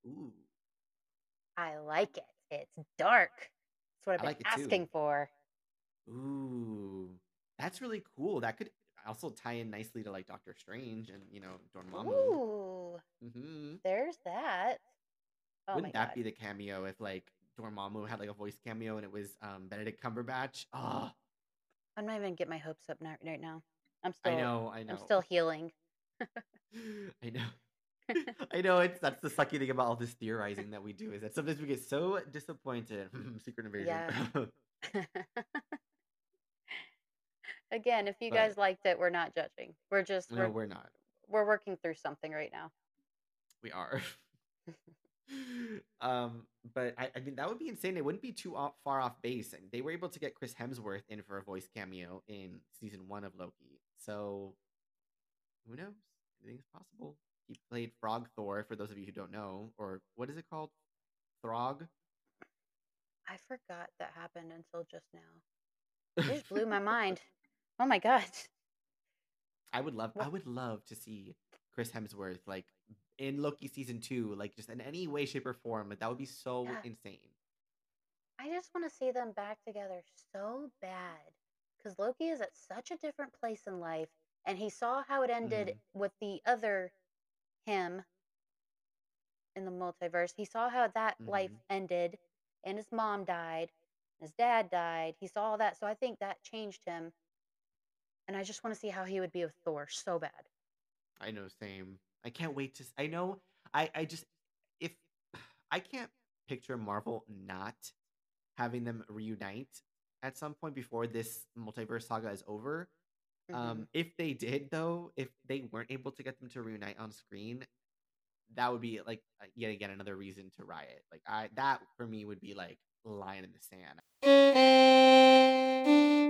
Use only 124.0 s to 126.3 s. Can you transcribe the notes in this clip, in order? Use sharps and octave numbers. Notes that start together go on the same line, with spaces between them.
C#4
C4
D4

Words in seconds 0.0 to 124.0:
Ooh. I like it. It's dark. That's what I've been it too. asking for. Ooh, that's really cool. That could also tie in nicely to like Doctor Strange and you know Dormammu. Ooh, hmm there's that. Oh Wouldn't that god. be the cameo if like Dormammu had like a voice cameo and it was um Benedict Cumberbatch? Oh, I'm not even getting my hopes up right now. I'm still. I know, I know, I'm still healing. I know. I know it's that's the sucky thing about all this theorizing that we do is that sometimes we get so disappointed. Secret invasion. Yeah. Again, if you But- guys liked it, we're not judging. We're just no, we're we're not. we're working through something right now. We are. Um, but I, I mean that would be insane. It wouldn't be too off, far off base. And they were able to get Chris Hemsworth in for a voice cameo in season one of Loki. So who knows? Anything's possible. He played Frog Thor for those of you who don't know, or what is it called? Throg. I forgot that happened until just now. It just blew my mind. Oh my god. I would love. I would love to see Chris Hemsworth like in Loki season two, like just in any way, shape, or form. Like that would be so Yeah. insane. I just want to see them back together so bad. Because Loki is at such a different place in life. And he saw how it ended Mm-hmm. with the other him in the multiverse. He saw how that life Mhm. ended, and his mom died, and his dad died. He saw all that. So I think that changed him. And I just want to see how he would be with Thor so bad. I know, same. I can't wait to. I know. I I just if I can't picture Marvel not having them reunite at some point before this multiverse saga is over. Mhm. Um, if they did though, if they weren't able to get them to reunite on screen, that would be like uh, yet again another reason to riot. Like I that for me would be like line in the sand.